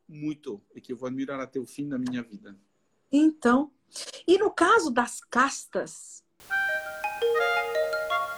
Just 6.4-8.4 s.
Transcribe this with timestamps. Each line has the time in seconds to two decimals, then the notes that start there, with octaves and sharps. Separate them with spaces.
6.51 G5 F6
6.69 D#5
6.86 F6
7.04 G#5
7.22 A#4
7.35 D#5
7.39 C#5 F5
7.57 G#5
7.75 D#5
7.93 F6
8.10 F5 C#6